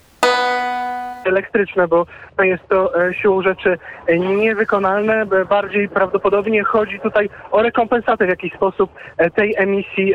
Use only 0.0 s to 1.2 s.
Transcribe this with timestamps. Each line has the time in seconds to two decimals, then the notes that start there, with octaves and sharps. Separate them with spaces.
0.23 B3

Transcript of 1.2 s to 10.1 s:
elektryczne, bo to jest to e, siłą rzeczy e, niewykonalne. Bardziej prawdopodobnie chodzi tutaj o rekompensatę w jakiś sposób e, tej emisji